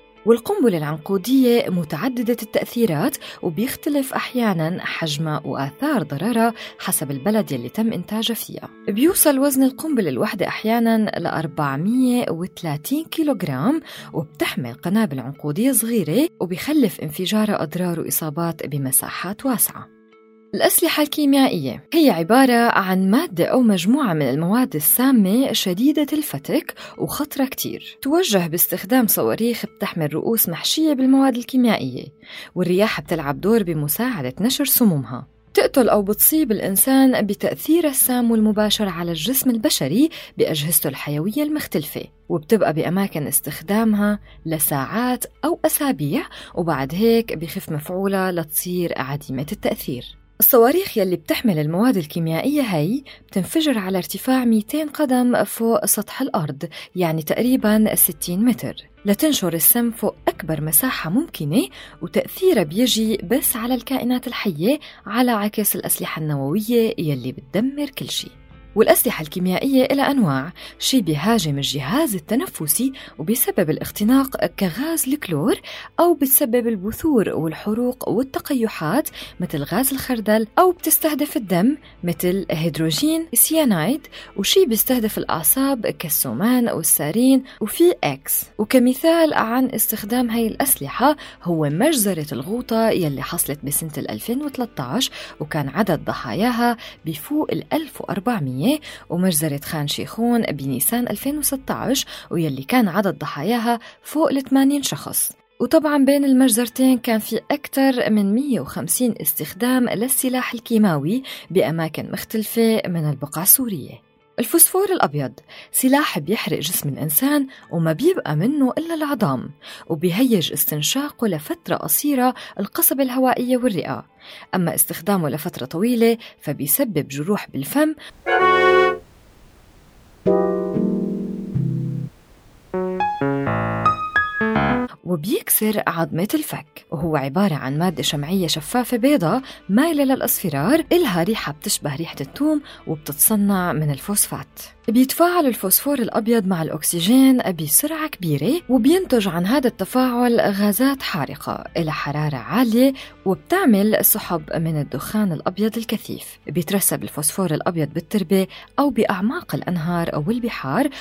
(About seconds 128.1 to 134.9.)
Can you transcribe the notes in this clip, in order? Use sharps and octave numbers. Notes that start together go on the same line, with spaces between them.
F4 A4 A#4 C5 C#5 F#5
F2 F#4
F#3 E4 F4 G4 B4 D#5
F3 G3 A#3 D#4 A4
C3 E3
F#3
G#5
C#3
A1
D#6
G#6
A3
C#2
B3